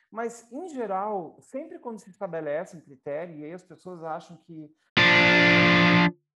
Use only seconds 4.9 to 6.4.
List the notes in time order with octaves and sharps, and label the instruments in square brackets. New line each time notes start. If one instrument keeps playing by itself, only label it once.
[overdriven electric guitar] F3 D4